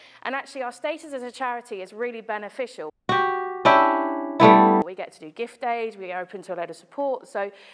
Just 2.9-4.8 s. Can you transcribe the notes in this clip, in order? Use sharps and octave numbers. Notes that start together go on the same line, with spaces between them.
F#4 G4
C#4 D4 E4 G4
G3 A3 B3 E4